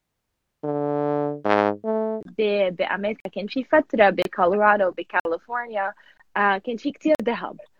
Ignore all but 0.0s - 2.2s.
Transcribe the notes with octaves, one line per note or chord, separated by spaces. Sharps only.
D3
G#2
A3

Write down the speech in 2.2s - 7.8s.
بأمريكا. كان في فترة بكولورادو بكاليفورنيا آه كان في كتير ذهب.